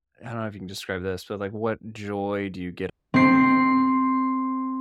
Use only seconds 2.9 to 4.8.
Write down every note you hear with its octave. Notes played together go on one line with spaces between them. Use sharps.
C4 C7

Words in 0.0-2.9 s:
I don't know if you can describe this, but like, what joy do you get